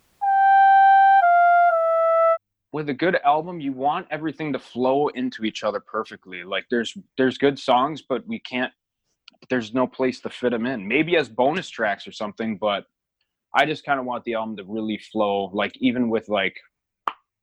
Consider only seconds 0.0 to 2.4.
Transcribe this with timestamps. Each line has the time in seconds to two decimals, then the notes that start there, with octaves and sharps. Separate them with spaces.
0.24 G5
1.22 F5
1.72 E5